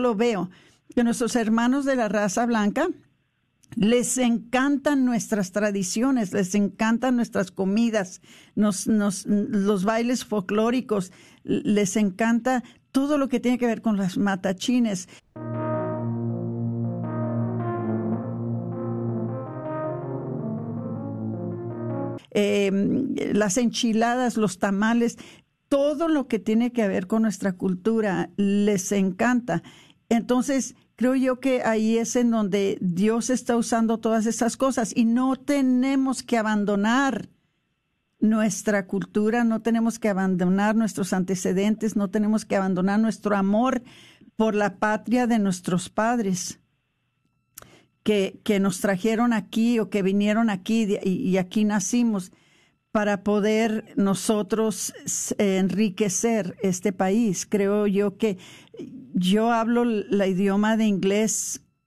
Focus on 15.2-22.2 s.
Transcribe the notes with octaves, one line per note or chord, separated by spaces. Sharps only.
A#2 D#4
A#2 D#4
F3 F#4
A#2
A#2
F3
A#2
A#2
F3
A#2 D#4
A#2 F4
F3 F#4
A2 F4
A2 C#4
A3
F3 A#3
A#3
A#2 C4
A#2
F3
A#2 C4
A#2
F3 A3
C3 C4
C3 D#4
D#3 D#4
C3 F4
C3 C#4
D#3 A#3
A2 A3
A2 A#3
F3 C4
A2 C#4
A2
F3
A#2 F4
A#2 D#4
F3 C#4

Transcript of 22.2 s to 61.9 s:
em, las enchiladas, los tamales, todo lo que tiene que ver con nuestra cultura, les encanta. Entonces, creo yo que ahí es en donde Dios está usando todas esas cosas y no tenemos que abandonar nuestra cultura, no tenemos que abandonar nuestros antecedentes, no tenemos que abandonar nuestro amor por la patria de nuestros padres. que, que nos trajeron aquí o que vinieron aquí y, aquí nacimos para poder nosotros enriquecer este país. Creo yo que yo hablo el idioma de inglés